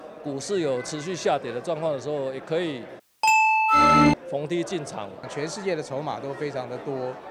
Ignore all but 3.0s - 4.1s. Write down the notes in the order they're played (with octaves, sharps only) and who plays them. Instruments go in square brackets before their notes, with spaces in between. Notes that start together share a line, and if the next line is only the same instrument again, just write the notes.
[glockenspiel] A5 E7
[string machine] D#2 D4 C7 [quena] E6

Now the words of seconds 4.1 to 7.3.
逢低进场。全世界的筹码都非常的多